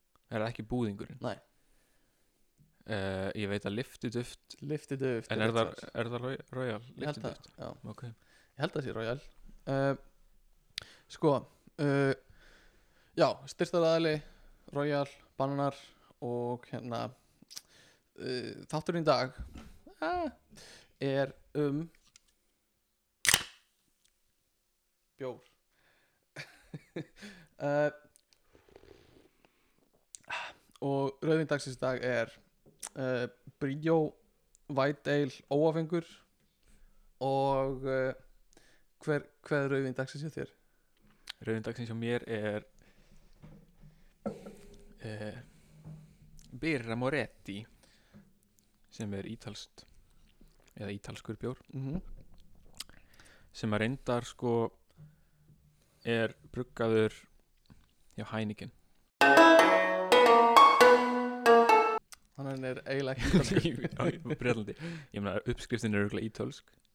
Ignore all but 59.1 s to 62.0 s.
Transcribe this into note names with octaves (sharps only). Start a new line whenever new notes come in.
C#3
E4
F#3
B3
A#3
C#6
B3
A#3
A4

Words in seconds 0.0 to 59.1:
er það ekki búðingurinn Nei, uh, ég veit að liftiduft liftið duft en er það, er það Roy- Royal? Ég held það, liftiduft? já. Ok, Ég held það sé Royal. Uh, Sko uh, Já, styrstaðaðli Royal, Bananar og hérna uh, Þátturinn í dag er um Bjór. Og rauðvinn dagsins í dag er uh, Bríó White Ale óafengur og uh, hver, hver er rauðvinn dagsins hjá þér? rauðindagsins hjá mér er uh, Birra Moretti sem er ítalst eða ítalskur bjór. Mm sem að reyndar sko er bruggaður hjá Heineken